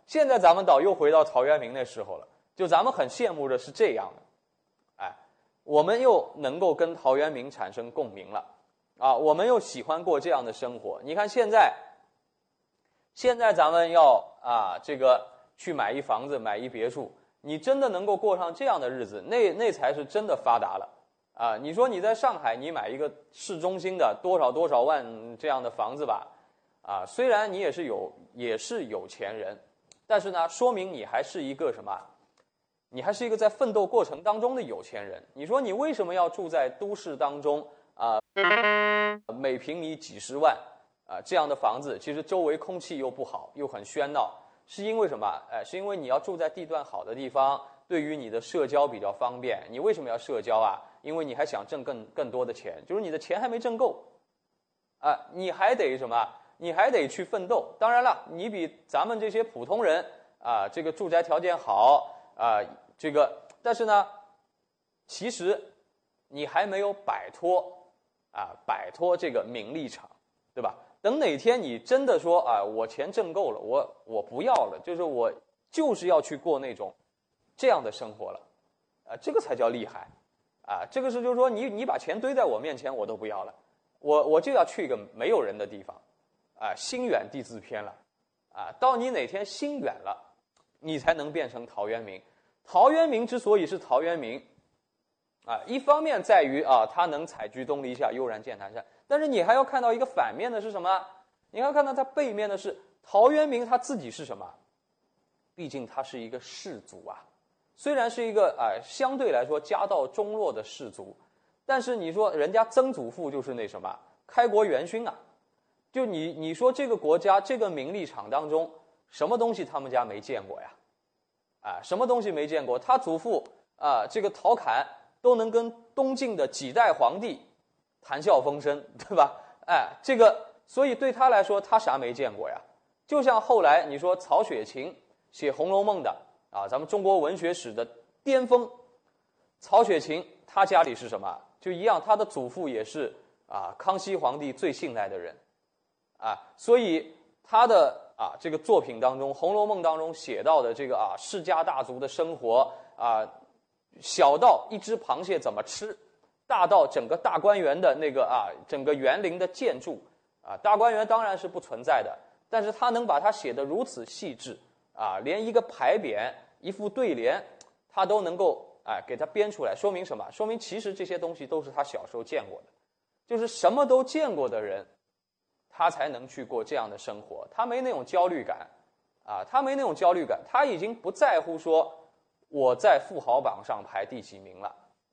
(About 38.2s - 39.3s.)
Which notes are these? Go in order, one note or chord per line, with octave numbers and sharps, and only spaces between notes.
G3
F3
G#3
A#3
G#3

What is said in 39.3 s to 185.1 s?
每平米几十万啊这样的房子，其实周围空气又不好，又很喧闹，是因为什么？哎，是因为你要住在地段好的地方，对于你的社交比较方便。你为什么要社交啊？因为你还想挣更更多的钱，就是你的钱还没挣够啊，你还得什么？你还得去奋斗。当然了，你比咱们这些普通人。啊，这个住宅条件好啊，这个，但是呢，其实你还没有摆脱啊，摆脱这个名利场，对吧？等哪天你真的说啊，我钱挣够了，我我不要了，就是我就是要去过那种这样的生活了，啊，这个才叫厉害啊！这个是就是说，你你把钱堆在我面前，我都不要了，我我就要去一个没有人的地方，啊，心远地自偏了，啊，到你哪天心远了。你才能变成陶渊明。陶渊明之所以是陶渊明，啊，一方面在于啊，他能采菊东篱下，悠然见南山。但是你还要看到一个反面的是什么？你要看到他背面的是陶渊明他自己是什么？毕竟他是一个士族啊，虽然是一个啊相对来说家道中落的士族，但是你说人家曾祖父就是那什么开国元勋啊，就你你说这个国家这个名利场当中。什么东西他们家没见过呀？啊，什么东西没见过？他祖父啊，这个陶侃都能跟东晋的几代皇帝谈笑风生，对吧？哎，这个，所以对他来说，他啥没见过呀？就像后来你说曹雪芹写《红楼梦》的啊，咱们中国文学史的巅峰，曹雪芹他家里是什么？就一样，他的祖父也是啊，康熙皇帝最信赖的人，啊，所以他的。啊，这个作品当中，《红楼梦》当中写到的这个啊，世家大族的生活啊，小到一只螃蟹怎么吃，大到整个大观园的那个啊，整个园林的建筑啊，大观园当然是不存在的，但是他能把它写得如此细致啊，连一个牌匾、一副对联，他都能够啊给他编出来，说明什么？说明其实这些东西都是他小时候见过的，就是什么都见过的人。他才能去过这样的生活，他没那种焦虑感，啊，他没那种焦虑感，他已经不在乎说我在富豪榜上排第几名了，